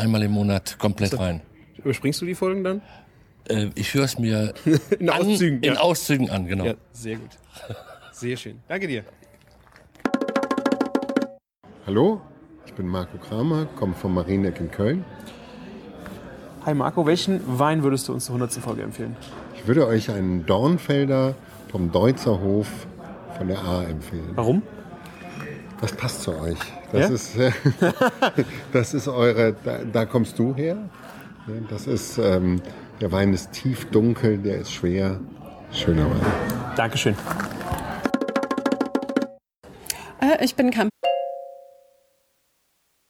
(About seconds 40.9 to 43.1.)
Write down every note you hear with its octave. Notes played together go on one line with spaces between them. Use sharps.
C5 C#5 F5 F7